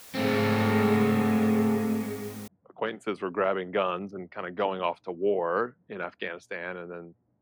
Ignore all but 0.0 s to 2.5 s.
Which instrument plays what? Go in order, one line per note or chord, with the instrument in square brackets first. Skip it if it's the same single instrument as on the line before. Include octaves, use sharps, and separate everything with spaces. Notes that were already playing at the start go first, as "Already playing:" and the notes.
[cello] G#2 G#3 [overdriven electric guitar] A3 C4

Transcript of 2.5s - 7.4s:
acquaintances were grabbing guns and kind of going off to war in Afghanistan and then